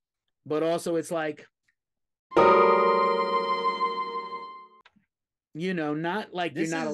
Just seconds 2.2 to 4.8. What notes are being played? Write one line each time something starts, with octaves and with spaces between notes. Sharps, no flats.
F#3 G3 A3 A#4 C6 D#6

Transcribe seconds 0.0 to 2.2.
But also, it's like,